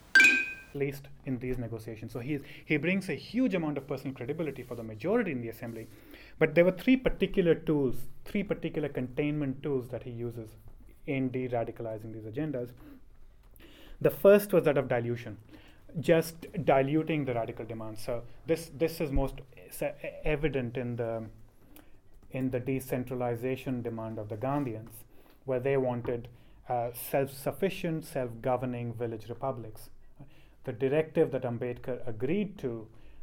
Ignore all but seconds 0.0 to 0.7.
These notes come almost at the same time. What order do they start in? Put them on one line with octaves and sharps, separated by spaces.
G6 D7 D#7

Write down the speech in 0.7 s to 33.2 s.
least in these negotiations. So he, he brings a huge amount of personal credibility for the majority in the assembly. But there were three particular tools, three particular containment tools that he uses in de radicalizing these agendas. The first was that of dilution, just diluting the radical demand. So this, this is most evident in the, in the decentralization demand of the Gandhians, where they wanted uh, self sufficient, self governing village republics. The directive that Ambedkar agreed to